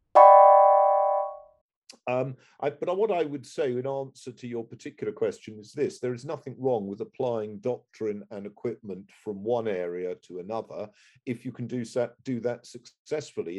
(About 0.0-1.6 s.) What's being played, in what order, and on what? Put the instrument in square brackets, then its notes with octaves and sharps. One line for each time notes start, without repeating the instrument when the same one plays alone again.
[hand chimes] D5 D#5 F#5 G5 B5 C#6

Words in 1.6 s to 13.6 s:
Um, I, but what I would say in answer to your particular question is this there is nothing wrong with applying doctrine and equipment from one area to another if you can do that, do that successfully.